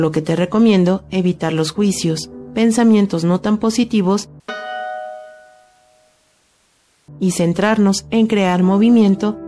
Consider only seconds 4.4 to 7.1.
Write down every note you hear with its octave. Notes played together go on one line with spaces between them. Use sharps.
D#5 F#5